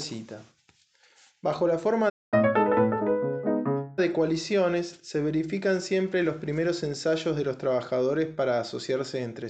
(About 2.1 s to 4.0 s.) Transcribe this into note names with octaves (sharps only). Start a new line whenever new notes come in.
A2 D#5
C#5
G#3 D#4 A4
B4
A4
A2 B4
A4
G#3 D#4
B4
C#3
G#3 B3 D#4
C#3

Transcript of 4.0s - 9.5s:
de coaliciones se verifican siempre los primeros ensayos de los trabajadores para asociarse entre